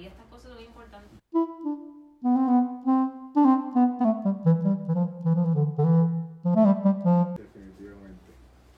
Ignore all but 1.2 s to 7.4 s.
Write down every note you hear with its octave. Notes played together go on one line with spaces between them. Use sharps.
E4
D4
B3
C4
B3
C4
D4
C4
B3
B3
A3
G3
E3
G3
E3
F3
E3
F3
E3
D3
D3
E3
F3
A3
G3
G3
F3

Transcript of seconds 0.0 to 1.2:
Y estas cosas son importantes.